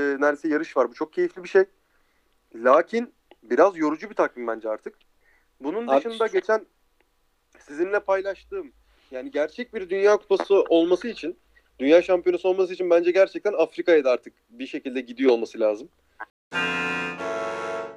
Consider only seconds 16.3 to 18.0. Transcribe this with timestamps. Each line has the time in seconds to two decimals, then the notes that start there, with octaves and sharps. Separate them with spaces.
16.52 F2 B2 D3 F3
17.18 F#2 A#2 E3 A3 C#4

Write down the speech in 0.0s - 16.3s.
neredeyse yarış var. Bu çok keyifli bir şey. Lakin biraz yorucu bir takvim bence artık. Bunun Abi- dışında geçen sizinle paylaştığım yani gerçek bir dünya kupası olması için dünya şampiyonası olması için bence gerçekten Afrika'ya da artık bir şekilde gidiyor olması lazım.